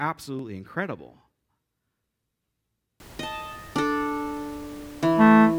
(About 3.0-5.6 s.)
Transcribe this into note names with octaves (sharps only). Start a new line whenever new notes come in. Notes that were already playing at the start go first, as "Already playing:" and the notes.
D#5 A5
D4 A4
E3
A3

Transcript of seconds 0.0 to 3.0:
absolutely incredible.